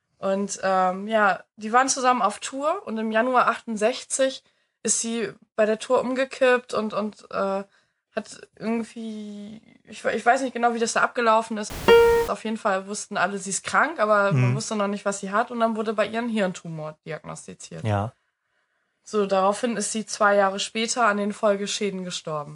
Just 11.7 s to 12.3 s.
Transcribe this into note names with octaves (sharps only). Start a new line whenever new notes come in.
A#4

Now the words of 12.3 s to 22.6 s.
Auf jeden Fall wussten alle, sie ist krank, aber man Mhm. wusste noch nicht, was sie hat. Und dann wurde bei ihr ein Hirntumor diagnostiziert. Ja. So, daraufhin ist sie zwei Jahre später an den Folgeschäden gestorben.